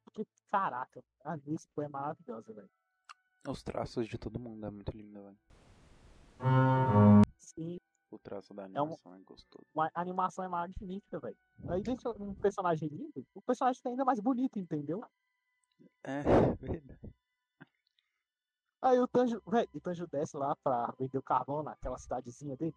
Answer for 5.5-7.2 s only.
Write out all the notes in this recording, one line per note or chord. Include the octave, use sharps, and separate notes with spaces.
C3
G#2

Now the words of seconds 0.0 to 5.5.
Porque, caraca, a Nezuko é maravilhosa, velho. Os traços de todo mundo é muito lindo, velho.